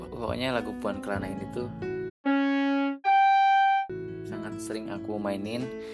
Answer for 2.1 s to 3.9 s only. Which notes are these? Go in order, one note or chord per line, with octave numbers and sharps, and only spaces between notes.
C#4
G5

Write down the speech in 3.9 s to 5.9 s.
sangat sering aku mainin